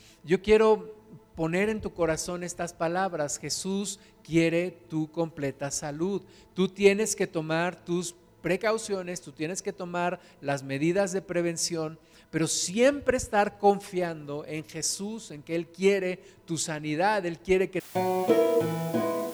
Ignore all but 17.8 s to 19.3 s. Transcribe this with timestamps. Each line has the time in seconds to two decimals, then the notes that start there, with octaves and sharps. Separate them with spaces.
17.95 F#3
18.28 B3 E4 A#4
18.60 E3
18.94 G#3 B3 E4